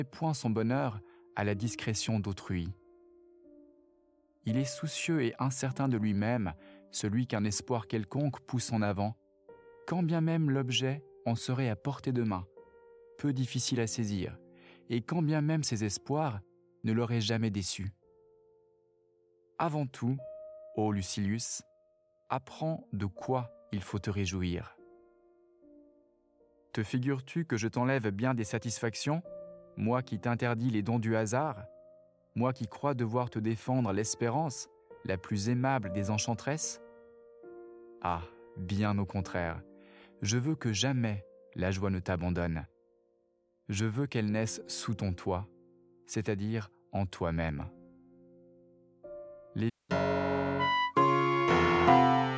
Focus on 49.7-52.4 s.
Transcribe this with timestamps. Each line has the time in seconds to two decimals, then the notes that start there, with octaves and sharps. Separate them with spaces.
49.91 F#1 C#3
50.60 B5
50.97 C#3 F4 C6 C#6
51.48 F1 E2
51.87 C3 A4 F5 F#5 B5